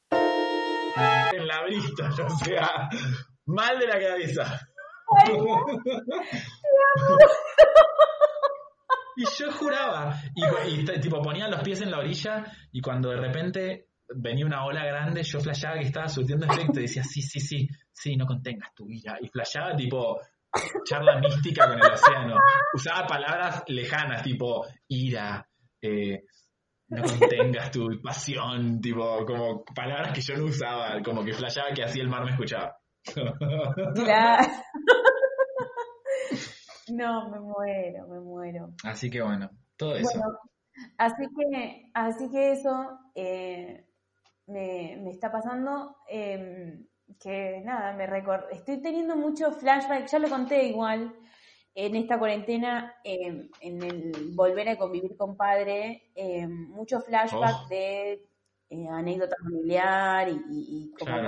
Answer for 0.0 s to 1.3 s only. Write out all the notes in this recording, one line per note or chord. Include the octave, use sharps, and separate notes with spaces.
D#4 F4 A4 A#4 C5 E5 F5
C3 A4 E5 F#5 G#5 A5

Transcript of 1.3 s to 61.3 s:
en la Bristol. O sea, mal de la cabeza. Y yo juraba, y, tipo ponía los pies en la orilla y cuando de repente venía una ola grande, yo flasheaba que estaba surtiendo efecto y decía, sí, sí, sí, sí, no contengas tu ira. Y flasheaba tipo charla mística con el océano. Usaba palabras lejanas, tipo ira, eh, no contengas tu pasión, tipo, como palabras que yo no usaba, como que flasheaba que así el mar me escuchaba. Claro. No, me muero, me muero. Así que bueno, todo eso. Bueno, así que, así que eso eh, me, me está pasando. eh, que nada, me recor- estoy teniendo mucho flashback, ya lo conté igual, en esta cuarentena, eh, en el volver a convivir con padre, eh, mucho flashback Oh. de eh, anécdota familiar y, y- y como Claro.